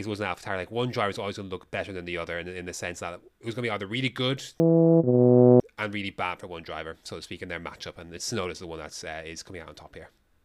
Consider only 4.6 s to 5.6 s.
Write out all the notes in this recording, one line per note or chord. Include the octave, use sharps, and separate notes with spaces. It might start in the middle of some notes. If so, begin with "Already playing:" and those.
Already playing: E3
B2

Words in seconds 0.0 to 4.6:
It wasn't AlphaTauri. Like one driver is always going to look better than the other, in, in the sense that it was going to be either really good